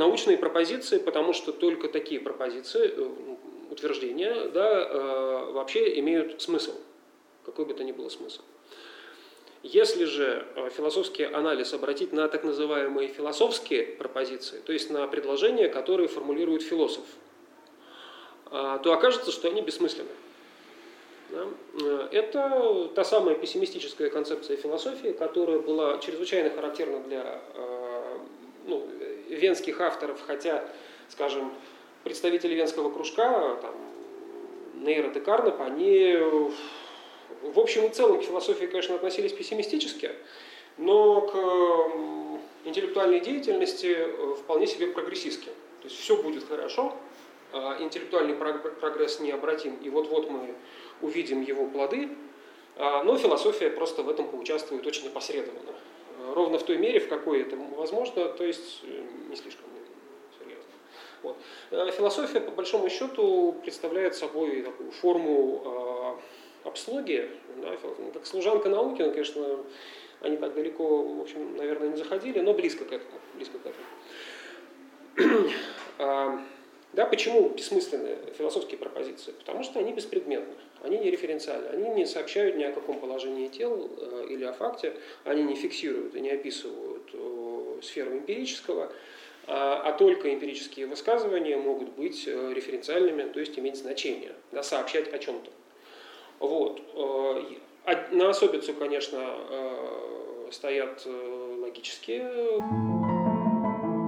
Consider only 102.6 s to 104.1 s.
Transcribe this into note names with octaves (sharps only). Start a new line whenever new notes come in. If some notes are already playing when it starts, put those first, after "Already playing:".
Already playing: A3 G#5
A2
F3
B5
F3 A#5
A3
A3
A3 B5
E3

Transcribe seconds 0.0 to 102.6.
научные пропозиции, потому что только такие пропозиции, э, утверждения, да, э, вообще имеют смысл, какой бы то ни было смысл. Если же э, философский анализ обратить на так называемые философские пропозиции, то есть на предложения, которые формулирует философ, то окажется, что они бессмысленны. Это та самая пессимистическая концепция философии, которая была чрезвычайно характерна для ну, венских авторов, хотя, скажем, представители венского кружка, там, Нейра де Карнап, они в общем и целом к философии, конечно, относились пессимистически, но к интеллектуальной деятельности э, вполне себе прогрессистски. То есть все будет хорошо, а интеллектуальный прогресс необратим, и вот-вот мы увидим его плоды, а, но философия просто в этом поучаствует очень опосредованно ровно в той мере, в какой это возможно, то есть э, не слишком серьезно. Вот. Э, философия, по большому счету, представляет собой такую форму э, обслуги, да, как служанка науки, ну, конечно, они так далеко, в общем, наверное, не заходили, но близко к этому. Близко к этому. А, да, почему бессмысленные философские пропозиции? Потому что они беспредметны, они не референциальны, они не сообщают ни о каком положении тел э, или о факте, они не фиксируют и не описывают э, сферу эмпирического, а, а только эмпирические высказывания могут быть э, референциальными, то есть иметь значение, да, сообщать о чем-то. Вот. На особицу, конечно, стоят логические